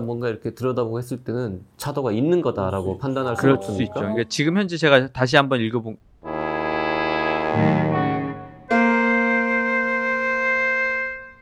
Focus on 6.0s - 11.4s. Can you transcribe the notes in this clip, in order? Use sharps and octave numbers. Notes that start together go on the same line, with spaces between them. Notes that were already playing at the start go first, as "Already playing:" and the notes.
D#2 E4 G#4
A2 D#3 F#3
C#3 F#4
A#3 C5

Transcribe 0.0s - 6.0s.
뭔가 이렇게 들여다보고 했을 때는 차도가 있는 거다라고 판단할 수 그럴 수? 있죠. 그러니까 지금 현재 제가 다시 한번 읽어본